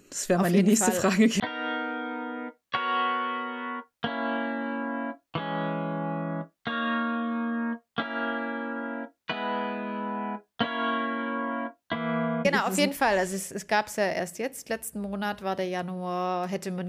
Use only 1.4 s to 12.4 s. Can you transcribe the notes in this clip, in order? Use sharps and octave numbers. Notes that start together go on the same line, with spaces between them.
B3 D#4 A#4
B3 F#4 A#4 C#5
A#3 C#4 E4
E3 G#3 C#4
A#3 D#4 A#4 C#5
A#3 C#4 E4 A#4
G#3 B3 E4 B4
A#3 C#4 E4 A#4 C#5
E3 A#3 E4